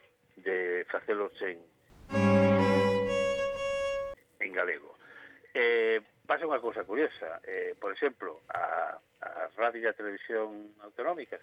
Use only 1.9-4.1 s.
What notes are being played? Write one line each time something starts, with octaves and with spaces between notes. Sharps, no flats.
G#2 G3 C#4 C#5
B4
C#5
C#5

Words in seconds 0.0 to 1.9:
de facelos en,